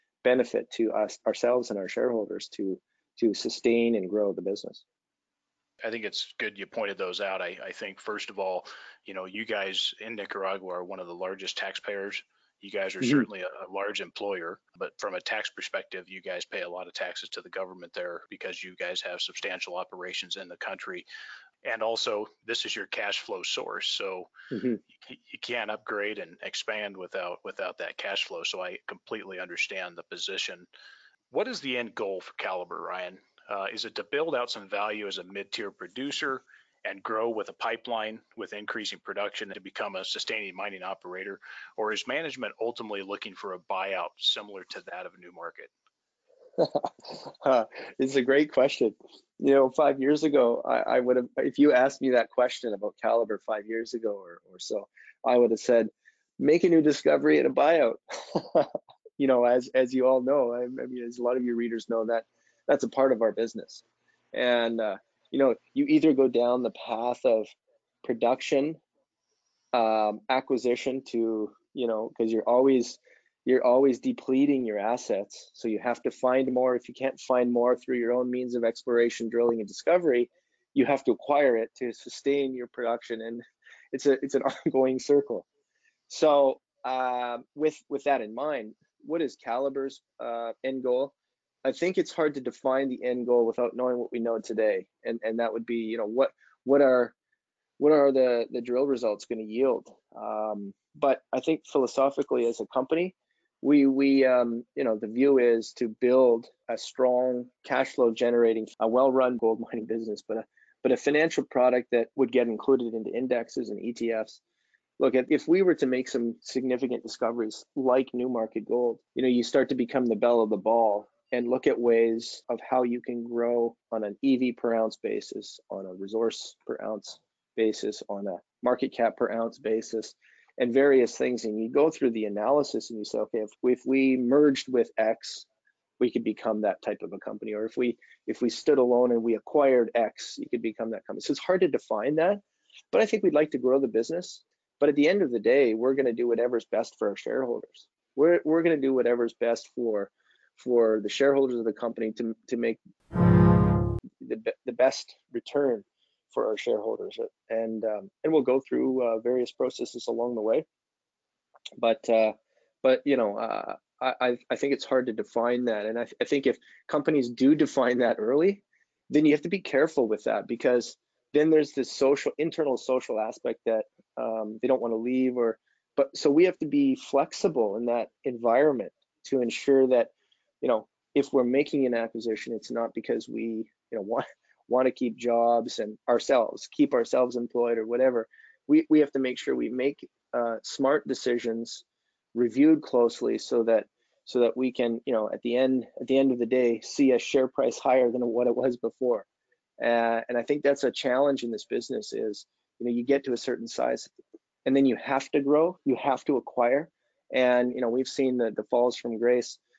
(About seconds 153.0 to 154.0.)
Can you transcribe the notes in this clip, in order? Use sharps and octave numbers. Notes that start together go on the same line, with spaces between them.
C#2 G#2 B2 F3 G#3